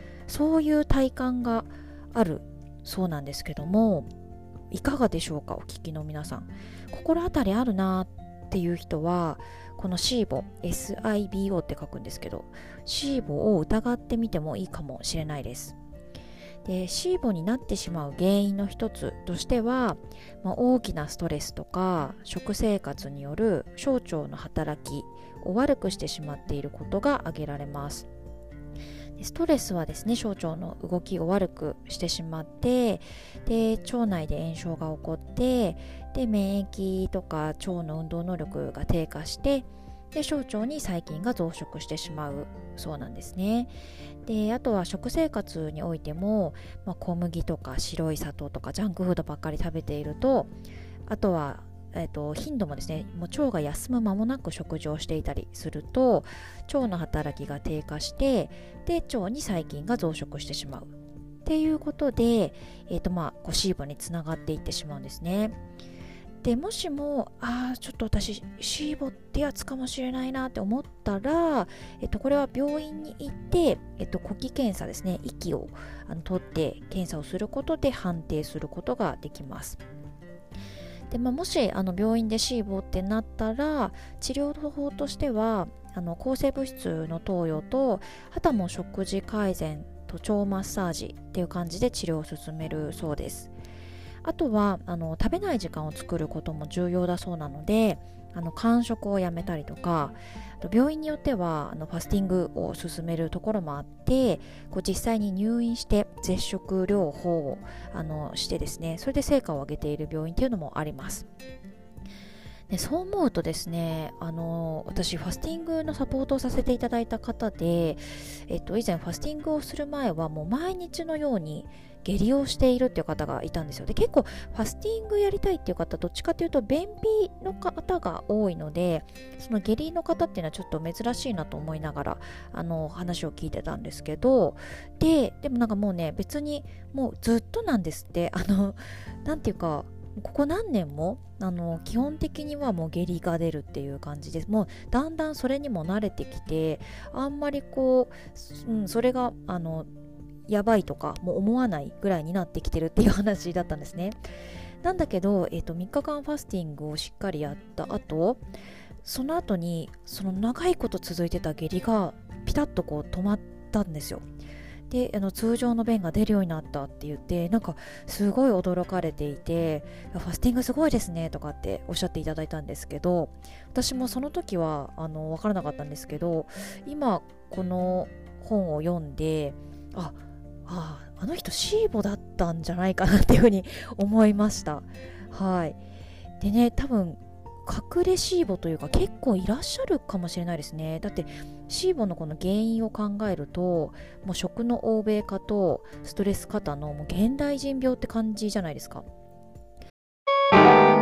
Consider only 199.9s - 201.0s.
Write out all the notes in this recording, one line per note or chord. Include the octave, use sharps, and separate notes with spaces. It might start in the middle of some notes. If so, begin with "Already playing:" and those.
C#5
D#3 G#3 A3 G4
B3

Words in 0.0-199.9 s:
そういう体感があるそうなんですけどもいかがでしょうか？お聞きの皆さん。心当たりあるなっていう人は このシーボ SIBO って書くんですけど シーボを疑ってみてもいいかもしれないです。でシーボになってしまう原因の一つとしては、まあ、大きなストレスとか食生活による小腸の働きを悪くしてしまっていることが挙げられます。ストレスはですね小腸の動きを悪くしてしまってで腸内で炎症が起こってで免疫とか腸の運動能力が低下してで小腸に細菌が増殖してしまうそうなんですね。であとは食生活においても、まあ、小麦とか白い砂糖とかジャンクフードばっかり食べているとあとはえーと、頻度もですねもう腸が休む間もなく食事をしていたりすると腸の働きが低下してで腸に細菌が増殖してしまうっていうことで、えーとまあ、こうシーボにつながっていってしまうんですね。でもしもああちょっと私シーボってやつかもしれないなって思ったら、えっと、これは病院に行って、えっと、呼気検査ですね息をあの取って検査をすることで判定することができます。で、まあ、もしあの病院で C 房ってなったら治療法としてはあの抗生物質の投与と肌も食事改善と腸マッサージっていう感じで治療を進めるそうです。あとはあの食べない時間を作ることも重要だそうなのであの間食をやめたりとか病院によってはあのファスティングを進めるところもあってこう実際に入院して絶食療法をあのしてですねそれで成果を上げている病院っていうのもあります。でそう思うとですね、あの、私、ファスティングのサポートをさせていただいた方で、えっと、以前ファスティングをする前はもう毎日のように下痢をしているっていう方がいたんですよ。で、結構、ファスティングやりたいっていう方、どっちかっていうと、便秘の方が多いので、その下痢の方っていうのはちょっと珍しいなと思いながら、あの、話を聞いてたんですけど、で、でもなんかもうね、別に、もうずっとなんですって、あの、なんていうか、ここ何年もあの基本的にはもう下痢が出るっていう感じですもうだんだんそれにも慣れてきてあんまりこう、うん、それがあのやばいとかもう思わないぐらいになってきてるっていう話だったんですね。なんだけど、えーと、3日間ファスティングをしっかりやった後 その後にその長いこと続いてた下痢がピタッとこう止まったんですよ。であの通常の便が出るようになったって言ってなんかすごい驚かれていてファスティングすごいですねとかっておっしゃっていただいたんですけど私もその時はあの分からなかったんですけど今この本を読んであああの人シーボだったんじゃないかなっていうふうに思いました。はい。でね多分隠れシーボというか結構いらっしゃるかもしれないですね。だってシーボのこの原因を考えるともう食の欧米化とストレス過多のもう現代人病って感じじゃないですか。